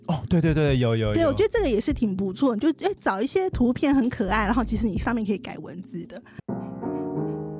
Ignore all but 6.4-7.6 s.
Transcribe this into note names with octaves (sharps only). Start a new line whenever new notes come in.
C2 A#2 F3
F#2 D3 F#3 A#3
D#2 D#3 G#3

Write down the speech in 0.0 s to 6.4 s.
哦，对对对，有有有。对，我觉得这个也是挺不错。你就哎，找一些图片很可爱，然后其实你上面可以改文字的。